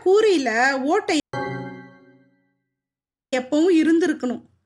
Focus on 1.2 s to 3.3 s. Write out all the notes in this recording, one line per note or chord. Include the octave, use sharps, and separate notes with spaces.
C3 F#3 C#4 G6 B6 C7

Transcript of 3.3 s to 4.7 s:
எப்பவும் இருந்திருக்கணும்.